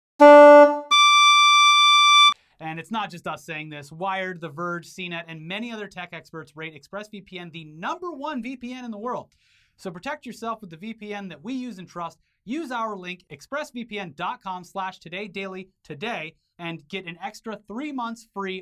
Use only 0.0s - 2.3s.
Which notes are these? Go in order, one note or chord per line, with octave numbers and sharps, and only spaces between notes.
D4
D6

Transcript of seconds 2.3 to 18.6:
And it's not just us saying this. Wired, The Verge, CNET, and many other tech experts rate ExpressVPN the number one VPN in the world. So protect yourself with the VPN that we use and trust. Use our link, expressvpn.com slash today daily today, and get an extra three months free